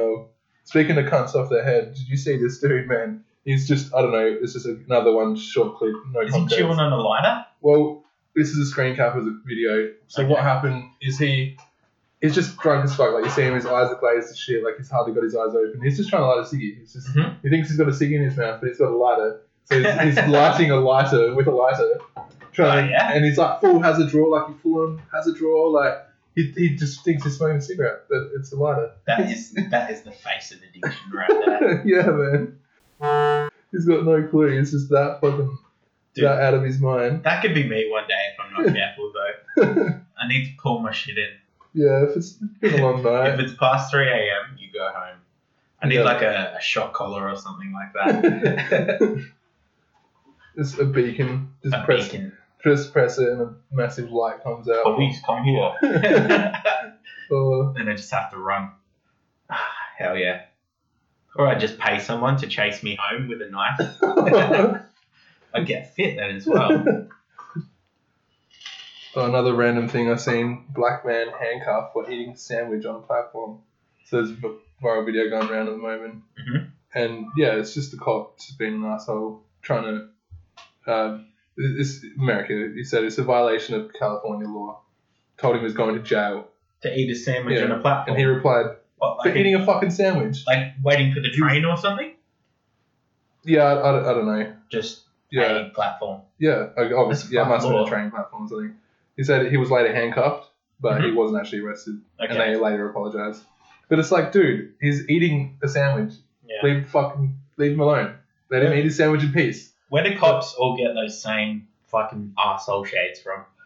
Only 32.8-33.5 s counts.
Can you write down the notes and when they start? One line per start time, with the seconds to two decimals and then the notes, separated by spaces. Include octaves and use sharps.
33.02 D3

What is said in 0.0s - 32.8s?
hell. Speaking of cunts off their head, did you see this dude, man? He's just, I don't know, this is another one short clip, no Is he context. chewing on a lighter? Well, this is a screen cap of the video. So Okay. what happened is he he's just drunk as fuck. Like you see him, his eyes are glazed as shit. Like he's hardly got his eyes open. He's just trying to light a ciggy. He's just Mhm. he thinks he's got a ciggy in his mouth, but he's got a lighter. So he's, he's lighting a lighter with a lighter. Trying, Oh, yeah? and he's like full has a draw, like he full on has a draw, like he, he just thinks he's smoking a cigarette, but it's a lighter. That is that is the face of addiction right there. yeah, man.